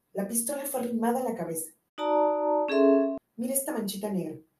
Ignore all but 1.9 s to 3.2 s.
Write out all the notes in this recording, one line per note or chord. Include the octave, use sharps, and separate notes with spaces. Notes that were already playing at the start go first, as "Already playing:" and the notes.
D#4 F#4 D5 A5 A#5
C#4 G#4 A4 E5 C6